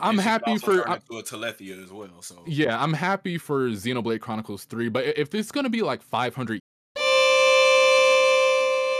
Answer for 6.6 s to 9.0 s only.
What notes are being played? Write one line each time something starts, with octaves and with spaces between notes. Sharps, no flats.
C5 D5